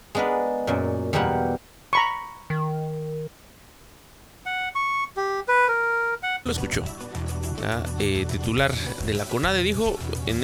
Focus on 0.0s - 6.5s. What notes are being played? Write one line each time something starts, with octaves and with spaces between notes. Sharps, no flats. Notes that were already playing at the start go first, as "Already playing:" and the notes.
G#3 B3 D4 A#4 B4
F#2 A#2
E2 B2 G3 A#3 G4 F#5
A#5 B5 C#6
D#3
F#5
C#6
G4
B4
A#4
F#5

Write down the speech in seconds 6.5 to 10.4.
lo escuchó. Eh, titular de la CONADE dijo, en